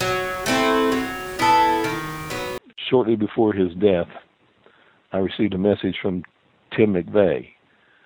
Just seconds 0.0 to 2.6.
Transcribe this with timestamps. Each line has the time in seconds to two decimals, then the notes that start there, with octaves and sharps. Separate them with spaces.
0.01 F#3
0.46 A3 C4 E4
0.92 F#3
1.39 B3 E4 A4
1.84 D#3
2.30 F#3 B3